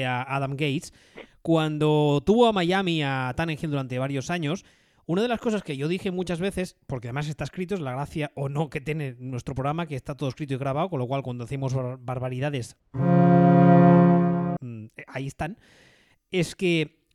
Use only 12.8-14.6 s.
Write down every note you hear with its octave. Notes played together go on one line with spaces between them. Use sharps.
C#3 F3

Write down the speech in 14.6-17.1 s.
mm, ahí están, es que